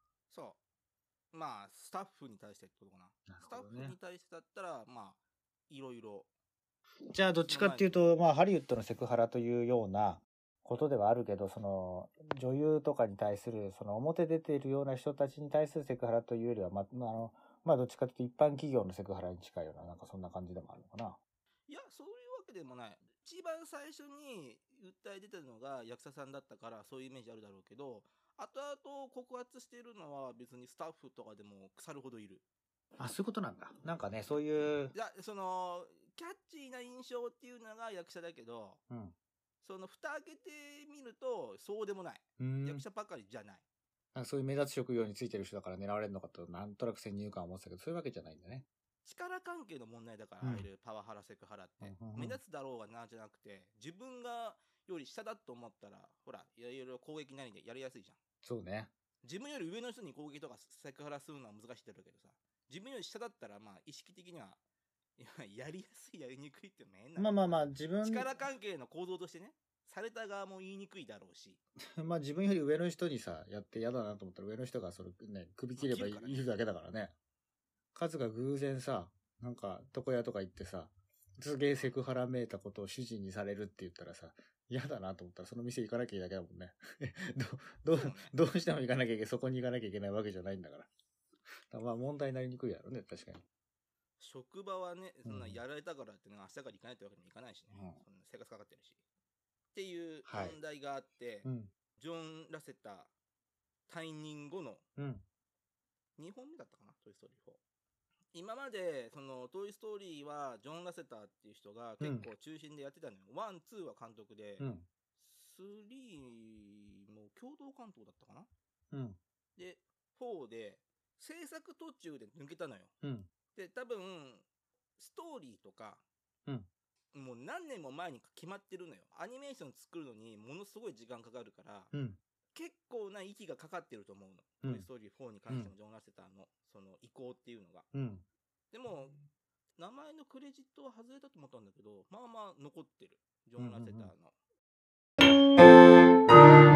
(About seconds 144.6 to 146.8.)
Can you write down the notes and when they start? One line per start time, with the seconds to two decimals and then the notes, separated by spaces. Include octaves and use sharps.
145.18 C#4 G7
145.58 F3 C4 A4
146.29 A#2 D3 D4 D#4 A#5 D#6